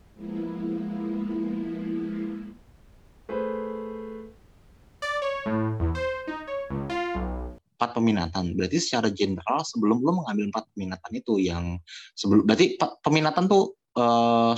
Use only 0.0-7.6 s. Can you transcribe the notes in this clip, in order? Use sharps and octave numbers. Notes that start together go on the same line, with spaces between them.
F3 G#3 A#3 B3 E4
A3 G#4 B4 C5
D5
C#5
A2
E2
C5
D#4
C#5
C#2
F4
B1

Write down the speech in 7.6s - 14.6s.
empat peminatan. Berarti secara general sebelum lo mengambil empat peminatan itu yang sebelum berarti peminatan tuh uh,